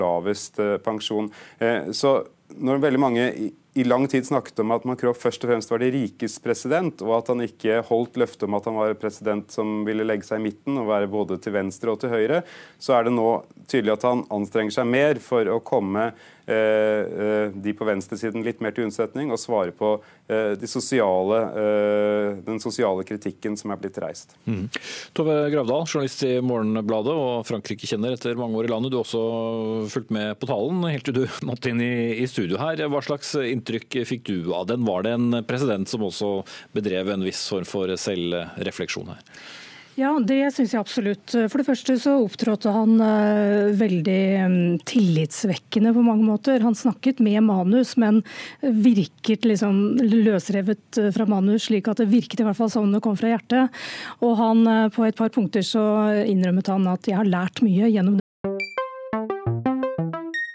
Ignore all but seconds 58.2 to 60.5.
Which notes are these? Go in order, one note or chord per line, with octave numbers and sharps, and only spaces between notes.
G3
D7
C5
A3
G4
A#2
C4
C5
E3
E4
A#6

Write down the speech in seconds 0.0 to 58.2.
lavest pensjon. Så når veldig mange i lang tid snakket om at Macron først og fremst var de rikes president, og at han ikke holdt løftet om at han var president som ville legge seg i midten og være både til venstre og til høyre, så er det nå tydelig at han anstrenger seg mer for å komme de på venstresiden litt mer til unnsetning, og svare på eh, de sosiale, den sosiale kritikken som er blitt reist. Mm. Tove Gravdal, journalist i Morgenbladet og Frankrike-kjenner etter mange år i landet. Du har også fulgt med på talen helt til du måtte inn i, i studio her. Hva slags inntrykk fikk du av den? Var det en president som også bedrev en viss form for selvrefleksjon her? Ja, det syns jeg absolutt. For det første så opptrådte han uh, veldig um, tillitsvekkende på mange måter. Han snakket med manus, men virket liksom løsrevet uh, fra manus, slik at det virket i hvert fall som det kom fra hjertet. Og han uh, på et par punkter så innrømmet han at jeg har lært mye gjennom